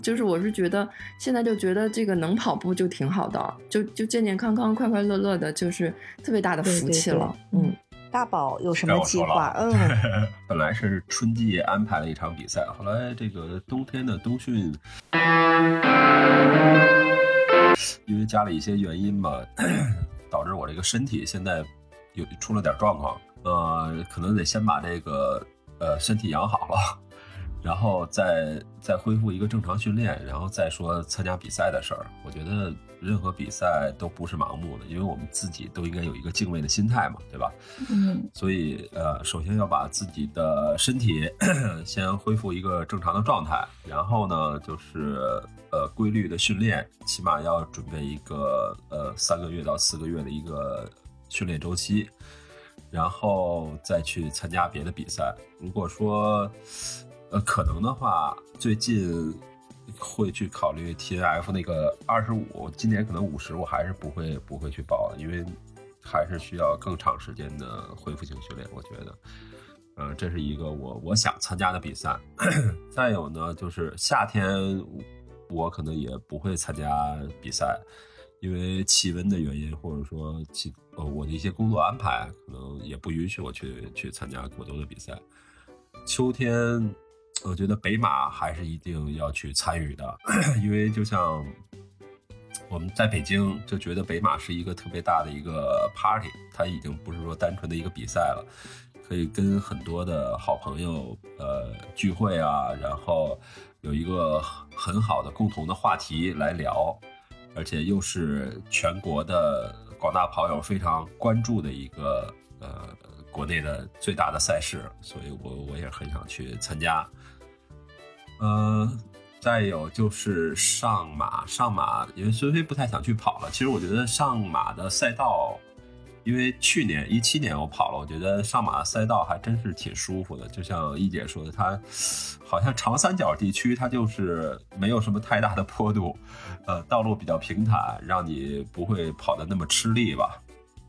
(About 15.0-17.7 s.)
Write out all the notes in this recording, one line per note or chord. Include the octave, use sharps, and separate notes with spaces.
E3
D3 C4
D#3
C5
F4 A4